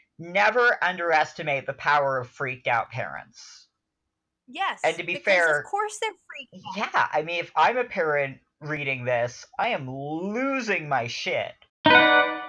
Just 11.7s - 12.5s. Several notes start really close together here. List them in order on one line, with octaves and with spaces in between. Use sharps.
D#4 B4 F#5 D5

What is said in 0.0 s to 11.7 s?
never underestimate the power of freaked out parents. Yes. And to be fair- of course they're freaked out. Yeah, I mean, if I'm a parent reading this, I am losing my shit.